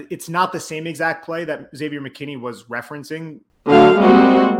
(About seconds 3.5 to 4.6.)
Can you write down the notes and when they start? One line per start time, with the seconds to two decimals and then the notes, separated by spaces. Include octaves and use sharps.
3.69 D3 F#3 A3 F5
3.99 G3 G#3 A#3 C4 F#4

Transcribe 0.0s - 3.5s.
It's not the same exact play that Xavier McKinney was referencing.